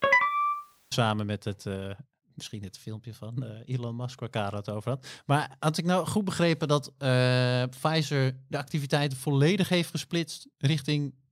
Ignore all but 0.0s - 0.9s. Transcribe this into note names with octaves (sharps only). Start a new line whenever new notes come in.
C#5
B5
D6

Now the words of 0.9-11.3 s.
Samen met het misschien het filmpje van uh, Elon Musk waar Karel het over had. Maar had ik nou goed begrepen dat uh, Pfizer de activiteiten volledig heeft gesplitst richting